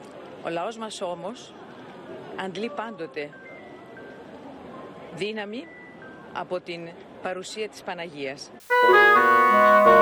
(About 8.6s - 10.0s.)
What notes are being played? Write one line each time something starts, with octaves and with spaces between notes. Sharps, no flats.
B4
A#2
F#4
G#4
B3 F#4
G#3
A#2 F#4